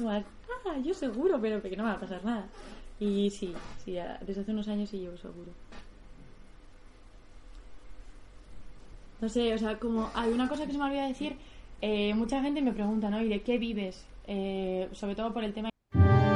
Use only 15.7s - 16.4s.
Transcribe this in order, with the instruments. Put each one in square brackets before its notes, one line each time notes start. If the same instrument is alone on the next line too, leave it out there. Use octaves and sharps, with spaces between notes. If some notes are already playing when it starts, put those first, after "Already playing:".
[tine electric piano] F2 G#2 [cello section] G#3 D4 G4
[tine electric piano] B2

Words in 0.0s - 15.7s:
más, ah, yo seguro, pero que no me va a pasar nada. Y sí, sí, desde hace unos años sí llevo seguro. No sé, o sea, como hay una cosa que se me olvidó decir, eh, mucha gente me pregunta, ¿no? ¿Y de qué vives? Eh, sobre todo por el tema